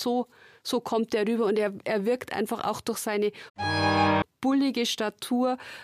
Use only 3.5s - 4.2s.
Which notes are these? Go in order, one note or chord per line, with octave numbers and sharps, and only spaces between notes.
G2 D#3 G3 G#5